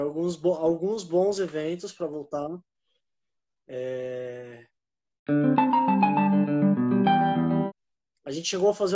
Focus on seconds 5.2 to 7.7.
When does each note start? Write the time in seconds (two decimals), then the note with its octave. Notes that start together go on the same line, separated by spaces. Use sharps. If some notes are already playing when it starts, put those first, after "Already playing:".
5.29 D3
5.44 C4
5.58 C4 A5
5.73 C4 A#5
5.88 G3 A5
6.02 D3 G#5
6.17 G3 A5
6.32 D3
6.47 D3
6.62 G3
6.77 B2
6.91 G3
7.06 E2 G5
7.21 G3
7.35 E2
7.51 G3